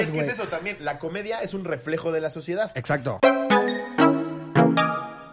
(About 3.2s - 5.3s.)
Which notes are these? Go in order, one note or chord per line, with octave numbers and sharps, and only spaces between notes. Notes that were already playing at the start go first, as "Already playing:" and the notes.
C#4 C5 E5 G5
G#3 B3 G#5 A6
A#6
D#3 C#4 E4
C#3 E3 A#3
D#5 G#5 D6 D#6 F6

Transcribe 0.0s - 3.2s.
es que es eso también. La comedia es un reflejo de la sociedad. Exacto.